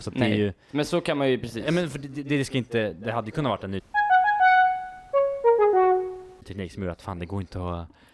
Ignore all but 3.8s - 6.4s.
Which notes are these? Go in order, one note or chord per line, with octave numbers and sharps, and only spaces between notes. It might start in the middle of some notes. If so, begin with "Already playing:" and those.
G#5
F#5
G#5
F#5
C#5
A#4
G#4
F#4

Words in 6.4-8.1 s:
teknik som gjorde att fan det går inte att,